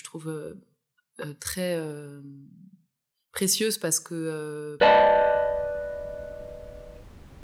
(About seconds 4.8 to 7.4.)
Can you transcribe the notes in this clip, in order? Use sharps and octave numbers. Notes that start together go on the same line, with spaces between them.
B4 D5 D#5 A5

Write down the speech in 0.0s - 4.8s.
trouve, très précieuse parce que